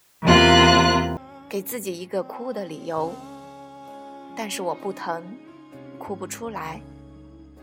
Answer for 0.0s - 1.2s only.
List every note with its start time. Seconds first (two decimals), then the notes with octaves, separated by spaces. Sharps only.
0.23 E2 C3 A#3 F4 F#6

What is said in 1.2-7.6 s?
给自己一个哭的理由。但是我不疼，哭不出来。